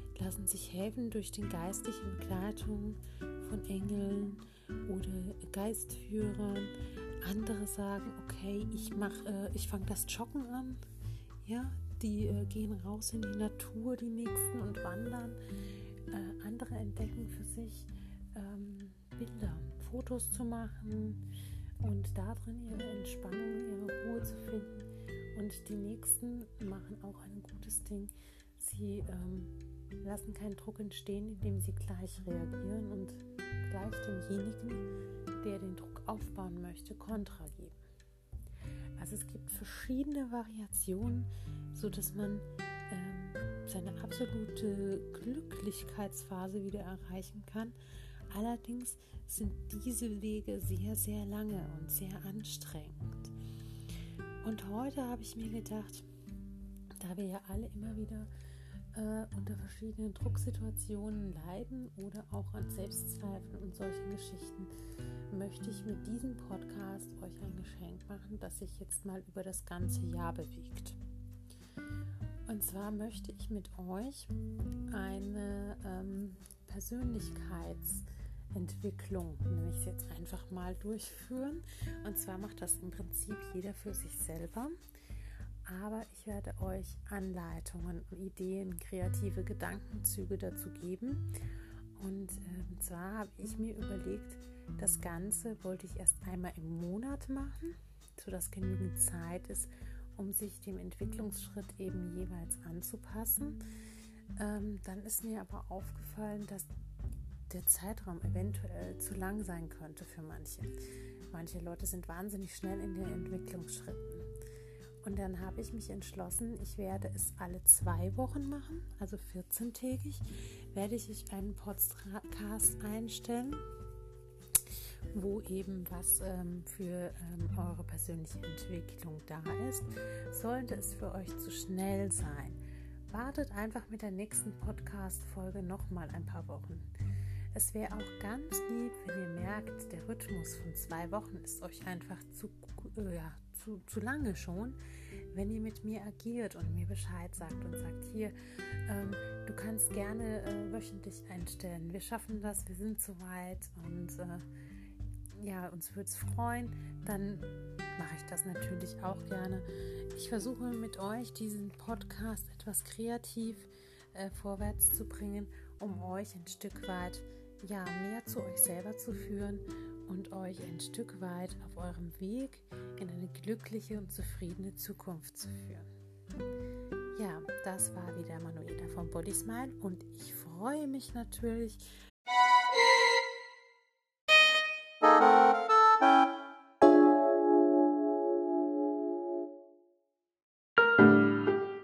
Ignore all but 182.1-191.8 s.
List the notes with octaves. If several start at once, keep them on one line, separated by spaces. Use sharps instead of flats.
F#5 B5
A#4 C5 B5 B6 C7
D#5
A#3 D#4 G#4 A4 D#5
A3 C4 A#4 F#5
F5
A4 A5 E6
C#4 E4 G5
D4 F4 G#4 C#5 E5 G#5
A#4 F6
A2 D3 G3
G4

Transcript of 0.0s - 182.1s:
lassen sich helfen durch den geistlichen Begleitung von Engeln oder Geistführern. Andere sagen, okay, ich äh, ich fange das Joggen an. Ja, die äh, gehen raus in die Natur, die nächsten und wandern. Äh, andere entdecken für sich ähm, Bilder, Fotos zu machen und darin ihre Entspannung, ihre Ruhe zu finden. Und die nächsten machen auch ein gutes Ding. Sie ähm, lassen keinen Druck entstehen, indem sie gleich reagieren und gleich demjenigen, der den Druck aufbauen möchte, Kontra geben. Also es gibt verschiedene Variationen, sodass man ähm, seine absolute Glücklichkeitsphase wieder erreichen kann. Allerdings sind diese Wege sehr, sehr lange und sehr anstrengend. Und heute habe ich mir gedacht, da wir ja alle immer wieder äh, unter verschiedenen Drucksituationen leiden oder auch an Selbstzweifeln und solchen Geschichten, möchte ich mit diesem Podcast euch ein Geschenk machen, das sich jetzt mal über das ganze Jahr bewegt. Und zwar möchte ich mit euch eine ähm, Persönlichkeitsentwicklung, nenne ich es jetzt einfach mal, durchführen. Und zwar macht das im Prinzip jeder für sich selber aber ich werde euch Anleitungen, Ideen, kreative Gedankenzüge dazu geben. Und äh, zwar habe ich mir überlegt, das Ganze wollte ich erst einmal im Monat machen, sodass genügend Zeit ist, um sich dem Entwicklungsschritt eben jeweils anzupassen. Ähm, dann ist mir aber aufgefallen, dass der Zeitraum eventuell zu lang sein könnte für manche. Manche Leute sind wahnsinnig schnell in den Entwicklungsschritten. Und dann habe ich mich entschlossen, ich werde es alle zwei Wochen machen, also 14-tägig, werde ich euch einen Podcast einstellen, wo eben was ähm, für ähm, eure persönliche Entwicklung da ist. Sollte es für euch zu schnell sein, wartet einfach mit der nächsten Podcast-Folge nochmal ein paar Wochen. Es wäre auch ganz lieb, wenn ihr merkt, der Rhythmus von zwei Wochen ist euch einfach zu, äh, ja, zu, zu lange schon, wenn ihr mit mir agiert und mir Bescheid sagt und sagt, hier, ähm, du kannst gerne äh, wöchentlich einstellen. Wir schaffen das, wir sind soweit und äh, ja, uns würde es freuen, dann mache ich das natürlich auch gerne. Ich versuche mit euch diesen Podcast etwas kreativ äh, vorwärts zu bringen, um euch ein Stück weit ja, mehr zu euch selber zu führen und euch ein Stück weit auf eurem Weg in eine glückliche und zufriedene Zukunft zu führen. Ja, das war wieder Manuela von Body Smile und ich freue mich natürlich